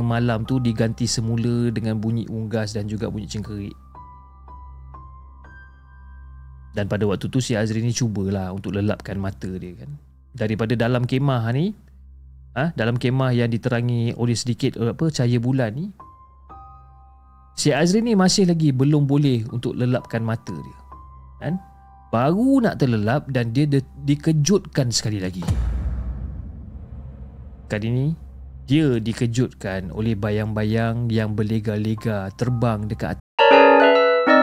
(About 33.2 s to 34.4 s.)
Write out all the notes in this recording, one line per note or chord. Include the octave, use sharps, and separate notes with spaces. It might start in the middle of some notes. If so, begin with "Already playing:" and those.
A#4 C#5 D5 A5 A#5
C#4 G#4 B4 D5 G#5 A5
B4 E5 F#6
E6
C4 D#4 D5 D#5 E6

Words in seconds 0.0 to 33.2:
malam tu diganti semula dengan bunyi unggas dan juga bunyi cengkerik Dan pada waktu tu si Azri ni cubalah untuk lelapkan mata dia kan Daripada dalam kemah ni ha, Dalam kemah yang diterangi oleh sedikit apa cahaya bulan ni Si Azri ni masih lagi belum boleh untuk lelapkan mata dia. Kan? Baru nak terlelap dan dia di- dikejutkan sekali lagi. Kali ini, dia dikejutkan oleh bayang-bayang yang berlega-lega terbang dekat